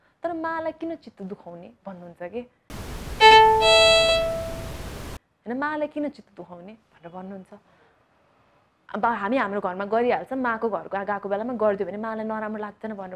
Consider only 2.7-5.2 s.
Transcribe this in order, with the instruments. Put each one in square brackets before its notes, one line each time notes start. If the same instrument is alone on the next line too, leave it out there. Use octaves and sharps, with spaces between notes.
[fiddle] A4
E5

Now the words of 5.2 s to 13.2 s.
होइन मालाई किन चित्त दुखाउने भनेर भन्नुहुन्छ। अब हामी हाम्रो घरमा गरिहाल्छौँ माको घर गएको बेलामा गरिदियो भने मालाई नराम्रो लाग्दैन भनेर